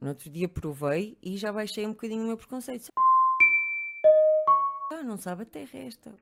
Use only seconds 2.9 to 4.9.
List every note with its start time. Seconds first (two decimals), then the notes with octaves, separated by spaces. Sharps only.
2.97 C6
3.40 D7
4.04 D#5
4.47 C#6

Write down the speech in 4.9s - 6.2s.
Ah, não sabe a terra esta.